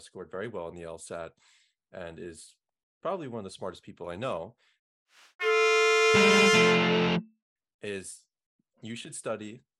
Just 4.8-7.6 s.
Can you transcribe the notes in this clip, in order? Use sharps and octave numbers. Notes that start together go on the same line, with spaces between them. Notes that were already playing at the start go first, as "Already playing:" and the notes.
F4 A4
G3 G#3
F3 A3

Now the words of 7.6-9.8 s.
is you should study